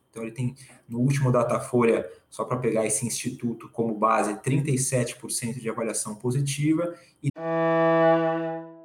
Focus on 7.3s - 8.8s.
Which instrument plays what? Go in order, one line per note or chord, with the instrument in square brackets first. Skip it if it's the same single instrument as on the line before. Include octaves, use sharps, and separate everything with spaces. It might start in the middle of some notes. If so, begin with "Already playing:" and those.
[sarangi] E3